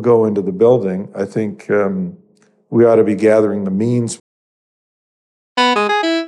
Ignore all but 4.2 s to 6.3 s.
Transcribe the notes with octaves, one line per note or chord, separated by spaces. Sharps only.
B3
G#3
G#4
E4